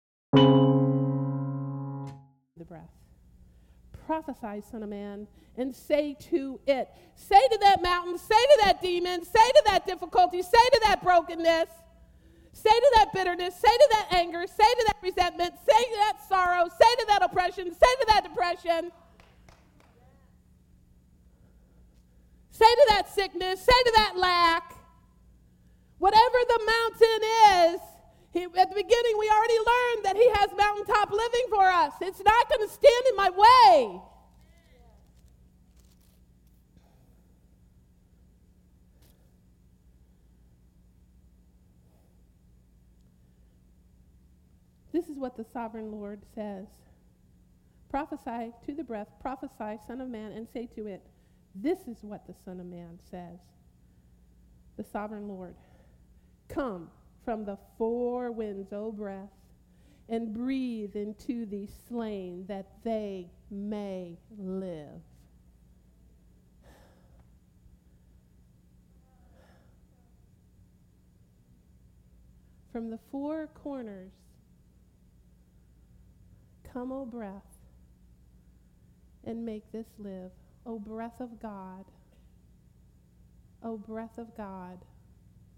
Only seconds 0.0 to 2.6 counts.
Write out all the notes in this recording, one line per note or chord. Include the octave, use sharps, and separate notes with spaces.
C#3 C4 B5 F#7